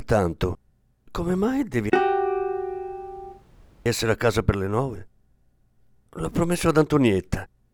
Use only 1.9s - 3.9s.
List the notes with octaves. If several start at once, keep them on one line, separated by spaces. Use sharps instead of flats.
F#4 G4